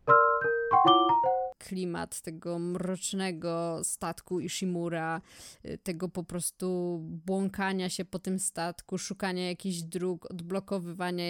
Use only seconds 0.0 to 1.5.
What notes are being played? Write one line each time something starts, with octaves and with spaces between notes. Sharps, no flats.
A#4 D5 C6 E6 F6
A#4 G6
F#5 G5 C6 C#6
E4 F4 C#5 F#5 D6 G7
A#5
C5 F#5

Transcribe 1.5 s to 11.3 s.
klimat tego mrocznego statku Ishimura, e, tego po prostu błąkania się po tym statku, szukania jakichś dróg, odblokowywania